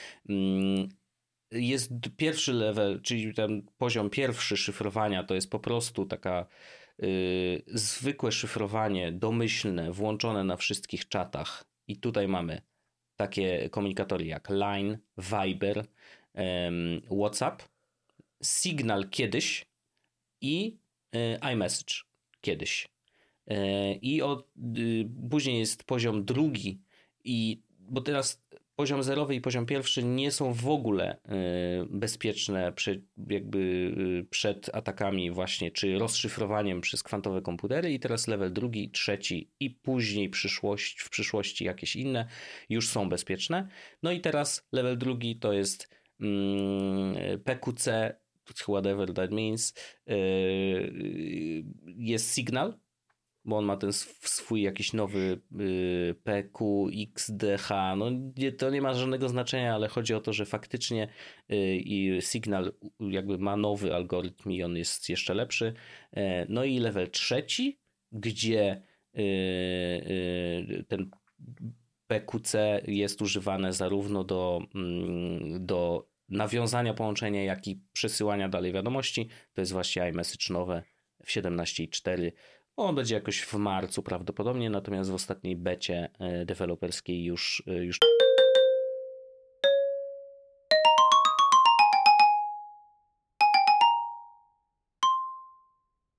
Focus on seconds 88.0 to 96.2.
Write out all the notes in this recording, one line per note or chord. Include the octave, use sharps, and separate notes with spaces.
A#4
C5
C5
C5
C#5
D#5
A#5
C6
C#6
D#6
C#6
C6
A#5
G#5
G5
G#5
G#5
G#5
G5
G#5
A#5
C6